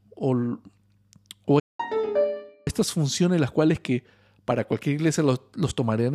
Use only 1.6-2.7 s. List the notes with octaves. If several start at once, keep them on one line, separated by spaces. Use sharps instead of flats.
A#5
A4
G#4
D5